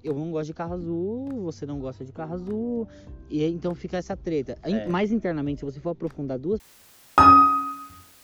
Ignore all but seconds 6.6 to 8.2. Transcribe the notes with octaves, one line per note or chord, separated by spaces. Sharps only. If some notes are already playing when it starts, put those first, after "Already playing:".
D#6